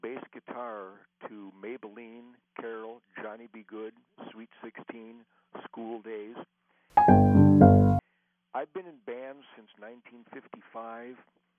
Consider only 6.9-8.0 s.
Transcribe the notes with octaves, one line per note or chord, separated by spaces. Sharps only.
G#5
G1 G5
G2 D3
G1 F5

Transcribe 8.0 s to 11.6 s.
I've been in bands since 1955,